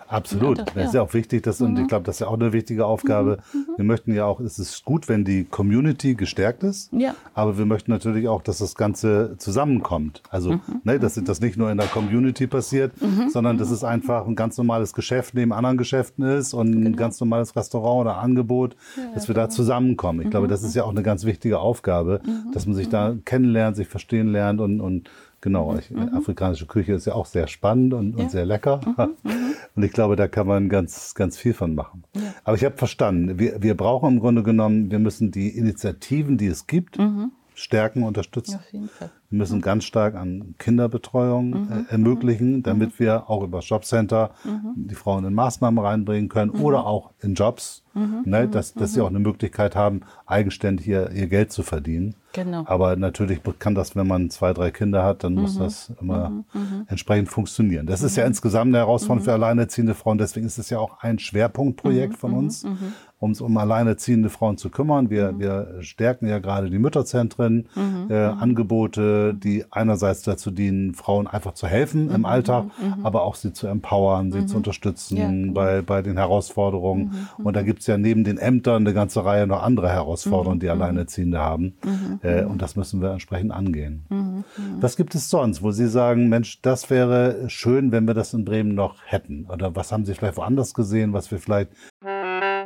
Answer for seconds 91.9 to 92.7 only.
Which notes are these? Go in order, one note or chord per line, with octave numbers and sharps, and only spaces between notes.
G3
F#3
G3